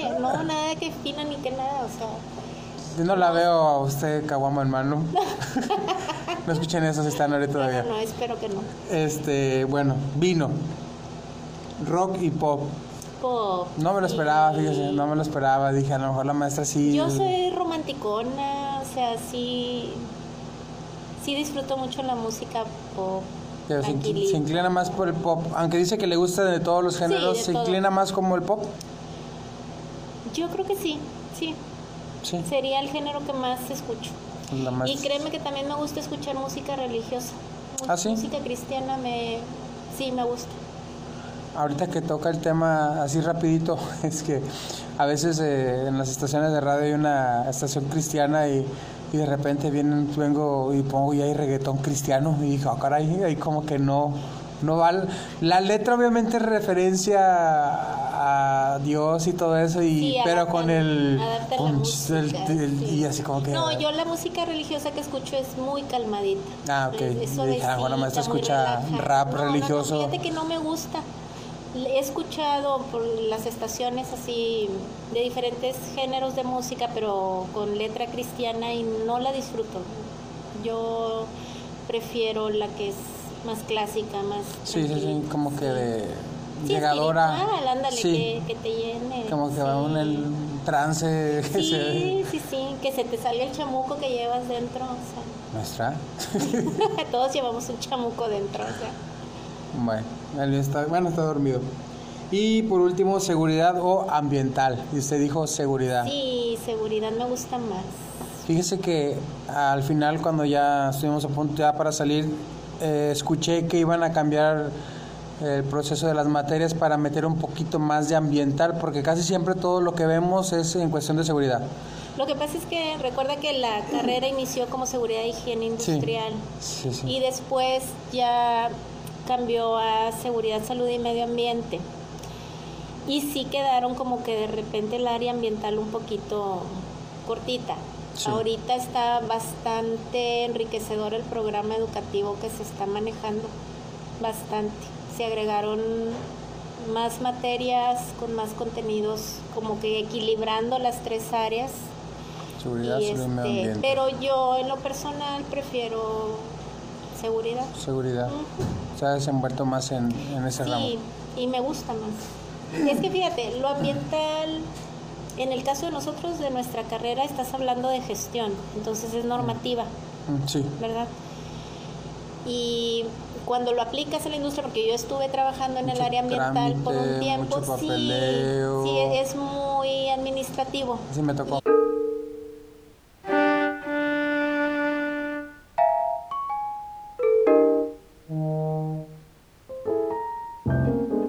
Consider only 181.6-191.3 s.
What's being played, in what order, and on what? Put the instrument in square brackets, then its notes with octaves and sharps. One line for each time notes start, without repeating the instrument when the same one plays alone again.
[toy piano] D4 A4 A#4
[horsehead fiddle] D4 G4
D4
[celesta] E5 F5 G#5 A#5
C#6
G#5
A4 B4
D4 E4 G4 A#4 D#5
[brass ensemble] D#3
[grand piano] C5
E4 G#4 A4
A#5
F1 C2 F2 G6
A#3 C4 C#4
G#3 A3 B3 D4 G#4